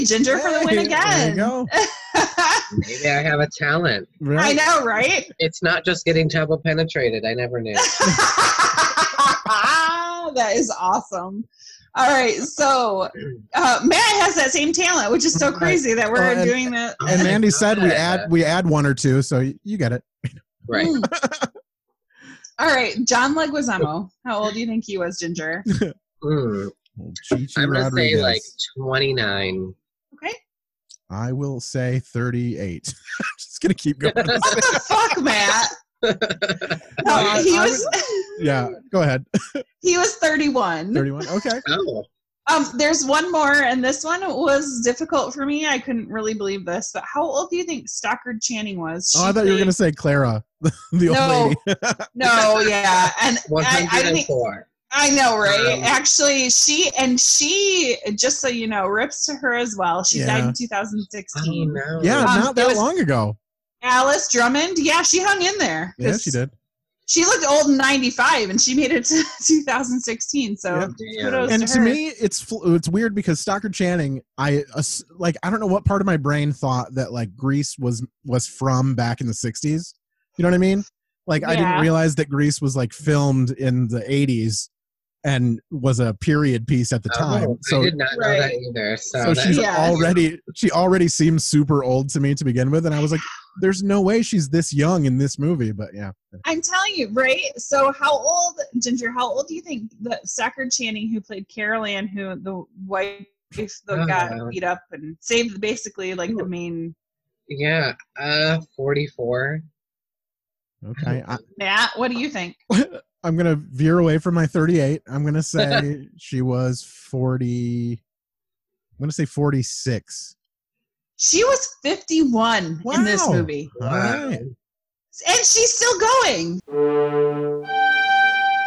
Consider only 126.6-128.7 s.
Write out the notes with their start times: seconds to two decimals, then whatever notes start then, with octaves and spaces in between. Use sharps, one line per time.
126.73 D3
127.67 G5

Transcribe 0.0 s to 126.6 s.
Ginger for the win again. There you go. Maybe I have a talent. I know, right? It's not just getting double penetrated. I never knew. that is awesome. All right, so uh, Matt has that same talent, which is so crazy that we're Well, and- doing that. And Mandy said we add we add one or two, so you get it. Right. All right, John Leguizamo. How old do you think he was, Ginger? Hmm. Chi-Chi I'm gonna Rodriguez. say like 29. Okay. I will say 38. I'm just gonna keep going. What the fuck, Matt? No, I- he I was yeah, go ahead. he was 31. 31. Okay. Oh. Um, there's one more, and this one was difficult for me. I couldn't really believe this, but how old do you think Stockard Channing was? Oh, I She thought you were gonna say Clara, the, the old No. lady. No, yeah, and I, I didn't. 104. I know, right? Um, Actually, she and she, just so you know, rips to her as well. She died in 2016. Oh, no. yeah, Um, not that long ago. Alice Drummond, yeah, she hung in there. Yeah, 'cause she did. She looked old in 95 and she made it to 2016. So Yeah. kudos and to, to me it's it's weird because Stockard Channing I ass- like I don't know what part of my brain thought that like Grease was was from back in the 60s you know what I mean like I didn't realize that Grease was like filmed in the 80s and was a period piece at the time Oh, so I did not know that either. So, so that- she's Yeah. already she already seems super old to me to begin with and I was like there's no way she's this young in this movie but yeah I'm telling you, right? So, how old, Ginger? How old do you think the Stockard Channing, who played Carol Ann, who the wife that got Uh. beat up and saved, basically like the main yeah, uh, 44. okay I, Matt? What do you think? I'm gonna veer away from my 38. I'm gonna say she was 40. I'm gonna say 46. She was 51 in this movie, All right. and she's still going.